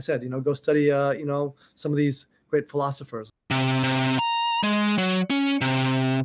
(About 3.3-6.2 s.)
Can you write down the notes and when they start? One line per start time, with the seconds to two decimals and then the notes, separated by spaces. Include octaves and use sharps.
3.51 C3
3.84 C3
4.19 A#5
4.63 G#3
4.98 F#3
5.30 C#4
5.61 C3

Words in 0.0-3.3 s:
said, you know, go study, uh, you know, some of these great philosophers